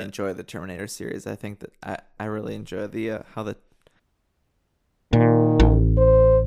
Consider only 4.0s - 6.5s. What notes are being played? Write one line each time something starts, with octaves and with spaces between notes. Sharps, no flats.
A#2 D#3
A1
C5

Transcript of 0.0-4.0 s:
enjoy the Terminator series. I think that I, I really enjoy the uh, how the